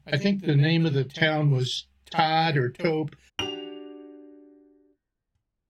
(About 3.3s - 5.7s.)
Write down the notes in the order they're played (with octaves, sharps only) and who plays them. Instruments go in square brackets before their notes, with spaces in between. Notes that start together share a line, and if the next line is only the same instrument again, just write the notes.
[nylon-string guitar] D4 F#4 G4 [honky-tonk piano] F7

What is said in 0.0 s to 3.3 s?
I think the name of the town was Todd or Tope,